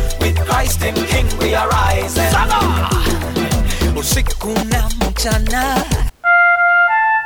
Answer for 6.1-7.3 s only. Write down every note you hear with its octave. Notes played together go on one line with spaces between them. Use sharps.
F5
F5
A5